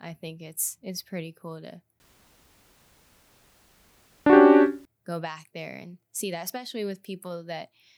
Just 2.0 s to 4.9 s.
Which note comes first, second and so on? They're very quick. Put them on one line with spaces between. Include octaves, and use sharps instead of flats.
D4 F#4 G4 C#4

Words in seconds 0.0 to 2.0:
I think it's it's pretty cool to